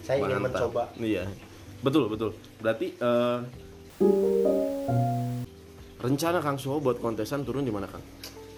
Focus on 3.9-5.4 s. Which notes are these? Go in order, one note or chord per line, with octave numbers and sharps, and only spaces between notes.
G3 G#4
A#4
C#4 D#5
B2 F5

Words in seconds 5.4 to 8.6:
rencana Kang Suho buat kontesan turun di mana, Kang?